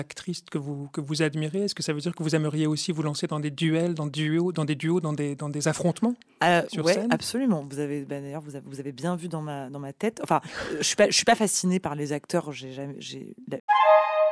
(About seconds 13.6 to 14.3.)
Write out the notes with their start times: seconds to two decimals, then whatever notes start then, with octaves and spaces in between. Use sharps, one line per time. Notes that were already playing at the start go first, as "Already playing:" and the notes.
13.68 G#5
13.73 C6
13.78 A5
13.84 D#5